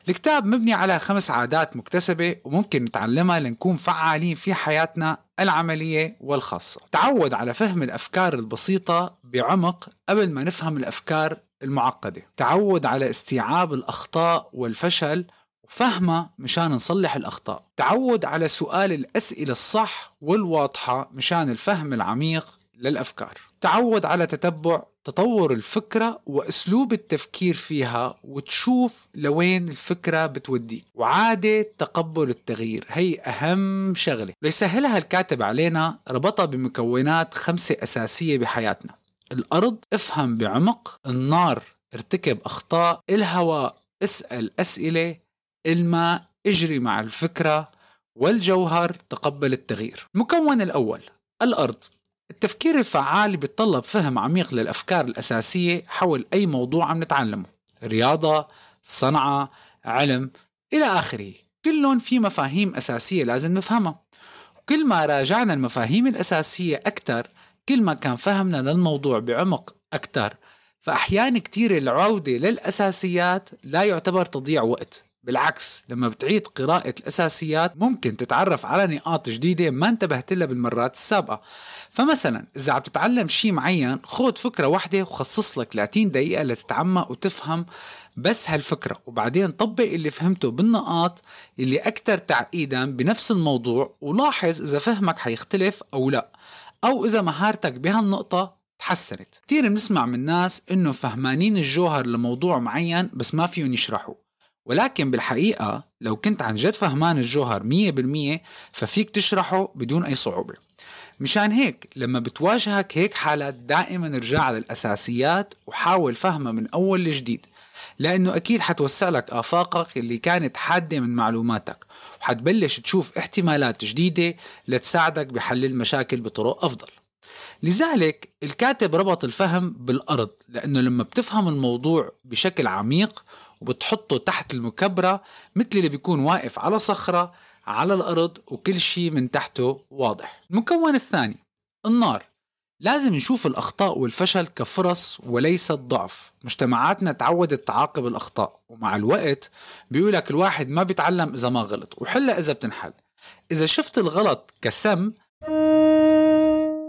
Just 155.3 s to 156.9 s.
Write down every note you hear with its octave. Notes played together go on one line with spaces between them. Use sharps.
D#4